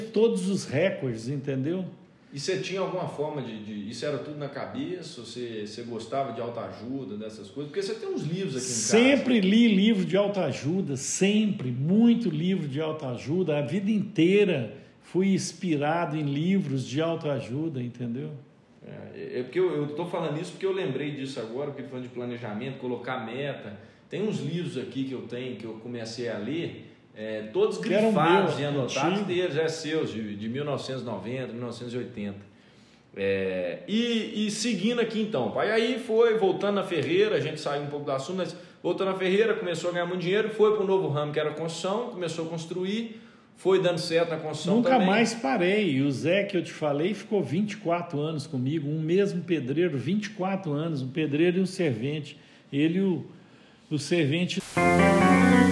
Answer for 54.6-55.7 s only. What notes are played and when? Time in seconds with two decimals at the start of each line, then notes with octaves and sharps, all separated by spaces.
54.77 F2 F3 F4
54.99 G3 G4
55.21 F#2 F#3 F#4
55.32 C4
55.42 B3
55.53 B3